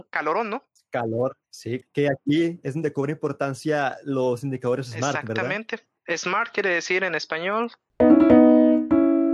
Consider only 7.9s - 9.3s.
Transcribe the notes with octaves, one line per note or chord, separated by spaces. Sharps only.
B3 D#4
C#4 E4
C#4 E4
B3 D#4
C#4 E4